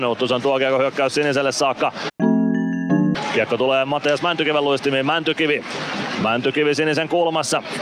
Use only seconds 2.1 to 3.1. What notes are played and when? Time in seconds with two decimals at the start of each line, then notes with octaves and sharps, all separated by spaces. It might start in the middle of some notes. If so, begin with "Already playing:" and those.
2.20 F3 A3 C4 G#6
2.54 A6
2.73 G#6
2.89 D#3 F#3 A#3 D4 G#6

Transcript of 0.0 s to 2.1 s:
Uttuson tuo kiekko hyökkäys siniselle saakka.